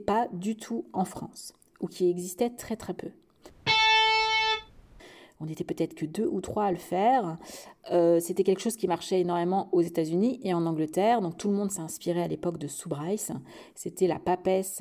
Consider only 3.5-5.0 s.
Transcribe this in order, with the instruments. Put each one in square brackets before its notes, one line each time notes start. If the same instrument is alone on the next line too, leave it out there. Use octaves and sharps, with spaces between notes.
[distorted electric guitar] A4